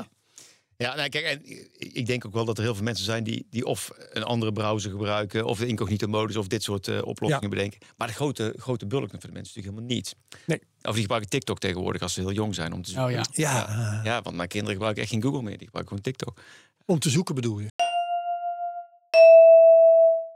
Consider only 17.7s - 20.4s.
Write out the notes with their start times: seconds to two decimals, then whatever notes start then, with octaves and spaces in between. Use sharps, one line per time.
17.79 F5
19.14 E5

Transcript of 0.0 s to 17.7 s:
Ja. Ja, nou, kijk, en ik denk ook wel dat er heel veel mensen zijn die, die of een andere browser gebruiken, of de incognito modus, of dit soort eh, oplossingen Ja. bedenken. Maar de grote, grote bulk van de mensen natuurlijk helemaal niet. Nee. Of die gebruiken TikTok tegenwoordig als ze heel jong zijn om te zoeken. Oh ja. Ja, Ja, want mijn kinderen gebruiken echt geen Google meer. Die gebruiken gewoon TikTok. om te zoeken bedoel je.